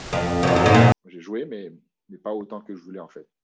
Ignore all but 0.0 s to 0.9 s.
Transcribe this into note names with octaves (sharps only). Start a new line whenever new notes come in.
F2
F#2
F2
F#2
G#2
A#2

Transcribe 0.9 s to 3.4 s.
J'ai joué, mais, mais pas autant que je voulais, en fait.